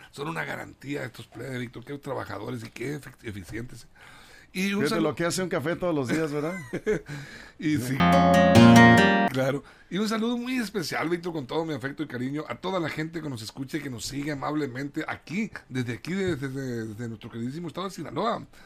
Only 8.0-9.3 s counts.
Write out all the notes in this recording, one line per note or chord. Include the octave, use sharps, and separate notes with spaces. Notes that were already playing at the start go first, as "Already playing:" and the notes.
Already playing: F2 G#3
C#4
G#3
A#2 F4
A#3
G3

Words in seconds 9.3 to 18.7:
claro. Y un saludo muy especial, Víctor, con todo mi afecto y cariño a toda la gente que nos escucha y que nos sigue amablemente aquí, desde aquí, desde, desde nuestro queridísimo estado de Sinaloa.